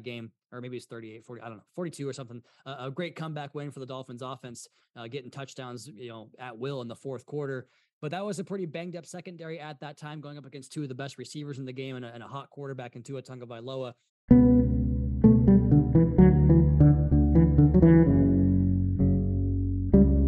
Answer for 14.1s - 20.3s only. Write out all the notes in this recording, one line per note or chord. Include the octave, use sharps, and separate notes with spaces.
C#2 B2 B3
C#2 B2 A3
G3
D3
E3
D2 D3 F#3
E3
D3
D2 D3
E3
D3
F#3
E3
F#1 F#2 C#3
F#1 F#2 C#3
C#2 C#3 G3